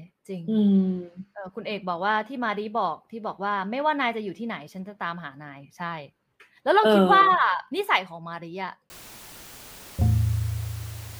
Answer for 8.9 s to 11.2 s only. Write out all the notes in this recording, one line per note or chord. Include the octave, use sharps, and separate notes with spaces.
E2 A2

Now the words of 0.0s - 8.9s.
จริง อืมเออคุณเอกบอกว่าที่มารีบอกที่บอกว่าไม่ว่านายจะอยู่ที่ไหน ฉันจะตามหานายใช่แล้วเราเออคิดว่านิสัยของมารีอะ